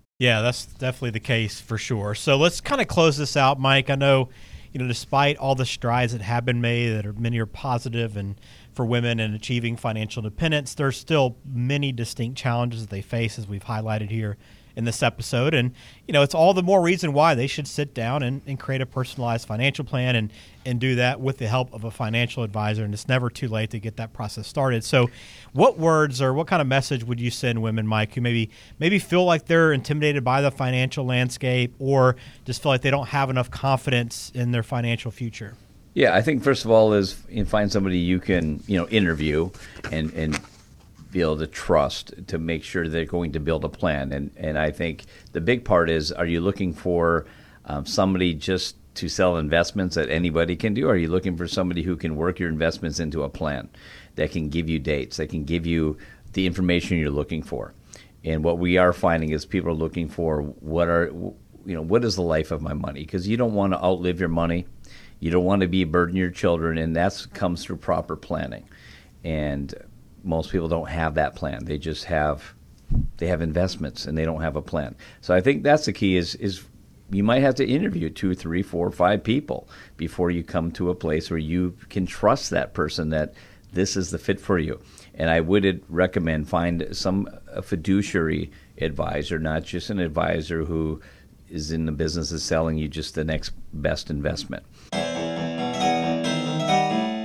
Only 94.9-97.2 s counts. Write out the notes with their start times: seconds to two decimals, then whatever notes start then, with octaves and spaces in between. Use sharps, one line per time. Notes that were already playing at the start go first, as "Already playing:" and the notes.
94.93 E2 C5 E5
95.15 E2
95.37 E2
95.58 B2
95.74 E5
95.80 E2 D#5 F#5
96.03 E2
96.24 D#3 C5 E5
96.46 D#3
96.60 E5
96.68 G3 D#5 F#5
96.90 A2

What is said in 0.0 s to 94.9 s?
Yeah, that's definitely the case for sure. So let's kind of close this out, Mike. I know, you know, despite all the strides that have been made, that are many are positive and for women in achieving financial independence, there's still many distinct challenges that they face, as we've highlighted here in this episode. And, you know, it's all the more reason why they should sit down and, and create a personalized financial plan and, and do that with the help of a financial advisor. And it's never too late to get that process started. So, what words or what kind of message would you send women, Mike, who maybe maybe feel like they're intimidated by the financial landscape or just feel like they don't have enough confidence in their financial future? Yeah, I think first of all is you find somebody you can you know interview and and be able to trust to make sure they're going to build a plan. And and I think the big part is: are you looking for um, somebody just to sell investments that anybody can do? Are you looking for somebody who can work your investments into a plan that can give you dates, that can give you the information you're looking for? And what we are finding is people are looking for what are you know what is the life of my money because you don't want to outlive your money, you don't want to be a burden to your children, and that comes through proper planning. And most people don't have that plan. They just have they have investments and they don't have a plan. So I think that's the key is is you might have to interview two, three, four, five people before you come to a place where you can trust that person that this is the fit for you. And I would recommend find some fiduciary advisor, not just an advisor who is in the business of selling you just the next best investment,